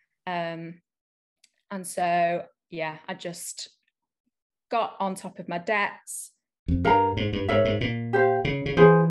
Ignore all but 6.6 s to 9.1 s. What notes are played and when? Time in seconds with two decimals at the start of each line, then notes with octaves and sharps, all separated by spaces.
6.68 F2
6.84 G2 A#4 F5 A#5
7.17 G#2
7.33 G2
7.48 G#2 A#4 C#5 E5
7.65 G#2
7.81 A#2
8.13 G4 C5 F5
8.45 C#3
8.66 C#3
8.77 E3 F4 G#4 C5